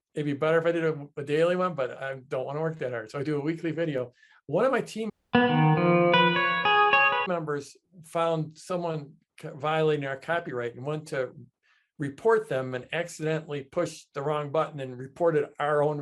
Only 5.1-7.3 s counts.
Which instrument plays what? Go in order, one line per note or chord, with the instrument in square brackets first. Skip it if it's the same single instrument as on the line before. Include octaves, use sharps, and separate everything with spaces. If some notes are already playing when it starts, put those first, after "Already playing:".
[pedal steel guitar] B3
D#3
F3
B4
C#5
G#4
C#5
B4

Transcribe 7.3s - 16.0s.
members found someone violating our copyright and went to report them and accidentally pushed the wrong button and reported our own